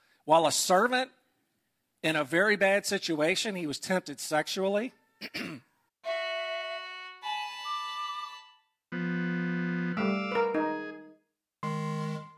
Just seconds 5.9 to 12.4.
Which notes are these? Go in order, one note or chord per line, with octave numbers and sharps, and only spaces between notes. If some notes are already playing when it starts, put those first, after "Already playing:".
F#4 E5
G#5 A5 B5
D6
F3 B3
G3 A3 F5 D6 E6
A#4 B4
D#4 G#4
D#3 G#3 C6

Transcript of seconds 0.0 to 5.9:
While a servant in a very bad situation, he was tempted sexually.